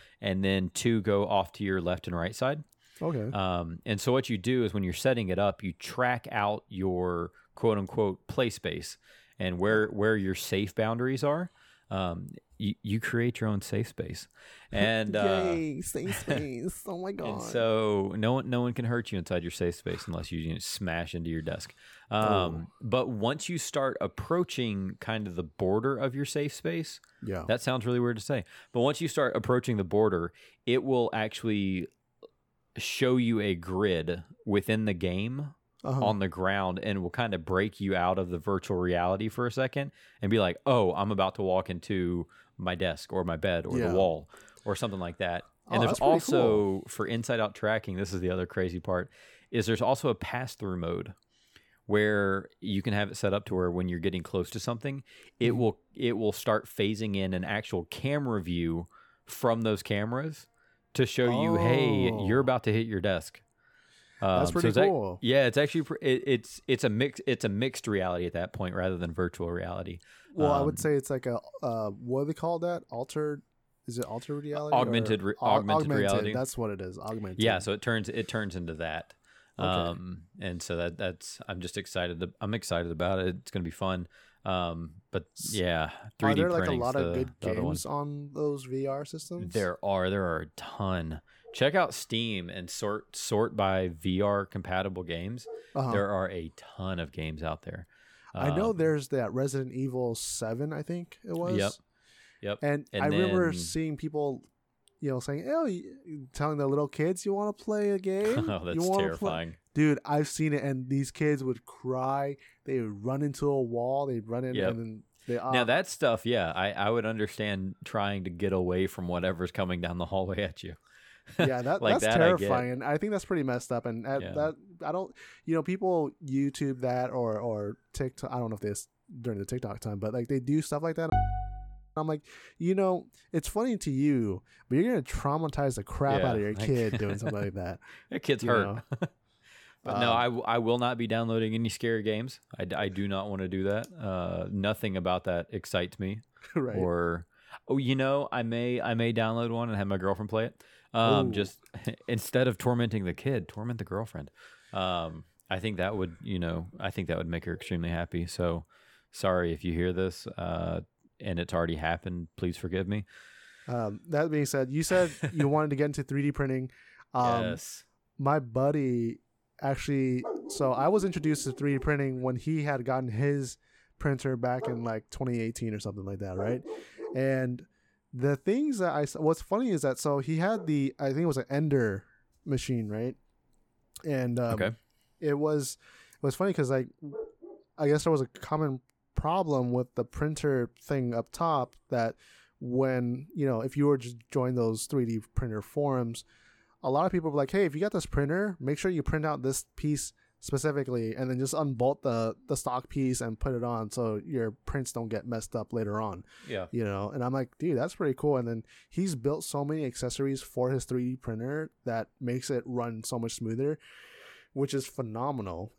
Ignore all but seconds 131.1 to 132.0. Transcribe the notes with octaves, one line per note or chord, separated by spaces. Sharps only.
G1 F#5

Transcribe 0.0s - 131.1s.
and then two go off to your left and right side. Okay. Um, and so what you do is when you're setting it up, you track out your quote unquote play space and where where your safe boundaries are. Um, you, you create your own safe space, and uh, Yay! Safe space. oh my god. and so no one no one can hurt you inside your safe space unless you, you know, smash into your desk. Um, But once you start approaching kind of the border of your safe space, yeah. that sounds really weird to say. But once you start approaching the border, it will actually show you a grid within the game Uh-huh. on the ground and will kind of break you out of the virtual reality for a second and be like, oh, I'm about to walk into my desk or my bed or Yeah. the wall or something like that. Oh, And there's that's pretty also for inside out tracking, this is the other crazy part, is there's also a pass through mode where you can have it set up to where when you're getting close to something, it Mm-hmm. will it will start phasing in an actual camera view from those cameras to show you, hey, Oh. you're about to hit your desk. Um, That's pretty ac- cool. yeah, it's actually pr- it, it's it's a mix it's a mixed reality at that point rather than virtual reality. well, I Um, would say it's like a uh, what do they call that? Altered? Is it altered reality? Augmented or- re- Au- augmented reality. That's what it is. Augmented. Yeah, so it turns it turns into that. Um, and so that that's I'm just excited. To, I'm excited about it. It's gonna be fun. Um, but yeah, 3D Are there like a lot of the- good the games on those VR systems? There are there are a ton. Check out Steam and sort sort by VR compatible games. Uh-huh. There are a ton of games out there. I know Um, there's that Resident Evil Seven. I think it was. Yep. Yep. And, And I remember seeing people, you know, saying, "Oh, telling the little kids, you want to play a game? Oh, that's wanna play-" terrifying. Dude, I've seen it, and these kids would cry. They would run into a wall. They'd run in, Yep. and then they. Uh, Now that stuff, yeah, I, I would understand trying to get away from whatever's coming down the hallway at you. yeah, that, like that's that terrifying. I, think that's pretty messed up, and that, Yeah. that I don't, you know, people YouTube that or or TikTok. I don't know if this during the TikTok time, but like they do stuff like that.